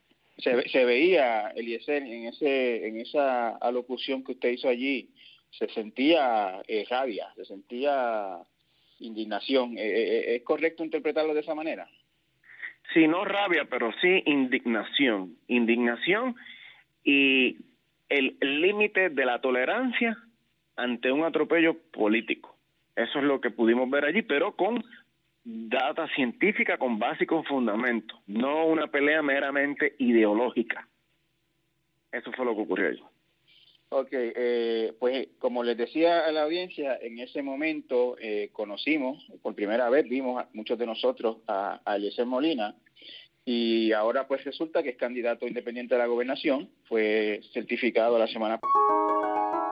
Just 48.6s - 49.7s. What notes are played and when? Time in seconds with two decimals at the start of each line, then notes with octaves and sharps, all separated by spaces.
48.63 C#6
48.75 G#4
48.89 D#4
49.09 C#5
49.23 F#5
49.36 G#5
49.53 E4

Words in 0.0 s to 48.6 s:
se, se veía, Eliezer, en, ese, en esa alocución que usted hizo allí, se sentía eh, rabia, se sentía indignación. Eh, eh, ¿Es correcto interpretarlo de esa manera? Sí, no rabia, pero sí indignación. Indignación y el límite de la tolerancia ante un atropello político. Eso es lo que pudimos ver allí, pero con data científica con base y con fundamento, no una pelea meramente ideológica. Eso fue lo que ocurrió allí. Ok, eh, pues como les decía a la audiencia, en ese momento eh, conocimos, por primera vez vimos a muchos de nosotros a, a Molina y ahora pues resulta que es candidato independiente a la gobernación, fue certificado la semana